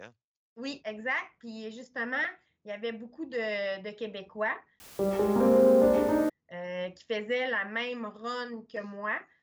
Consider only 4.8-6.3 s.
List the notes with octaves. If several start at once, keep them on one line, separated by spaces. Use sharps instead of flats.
G3
G#3
A#3
C4
D4
D4
D#4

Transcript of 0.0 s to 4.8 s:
Hein? Oui, exact. Puis justement, il y avait beaucoup de, Québécois